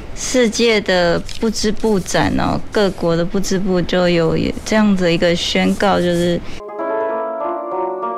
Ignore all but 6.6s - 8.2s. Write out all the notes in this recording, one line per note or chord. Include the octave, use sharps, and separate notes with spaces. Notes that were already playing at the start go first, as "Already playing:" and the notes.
Already playing: G#3
G#4
C#4 E4
A4
B4
A#3 A#4
D4 F4
F#3
A#3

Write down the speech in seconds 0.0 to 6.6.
世界的布织布展哦，各国的布织布就有这样子一个宣告，就是